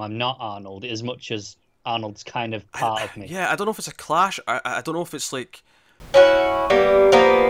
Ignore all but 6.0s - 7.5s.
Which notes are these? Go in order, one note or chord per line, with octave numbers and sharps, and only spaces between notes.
C#4 E4 F#4
G3 A#3 B3
F3 A#3 B3